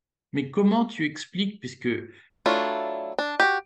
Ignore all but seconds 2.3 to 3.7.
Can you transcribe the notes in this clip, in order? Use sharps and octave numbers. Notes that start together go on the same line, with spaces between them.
F#3 A3 D4 E4 F4
D4
F#4 G4